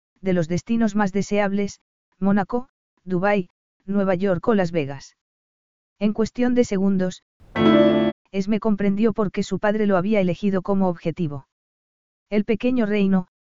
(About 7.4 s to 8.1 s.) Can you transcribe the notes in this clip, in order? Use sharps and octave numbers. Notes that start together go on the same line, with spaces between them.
F2 D3 F3 A3
E4
D4
D4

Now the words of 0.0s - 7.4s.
de los destinos más deseables, Mónaco, Dubái, Nueva York o Las Vegas. En cuestión de segundos,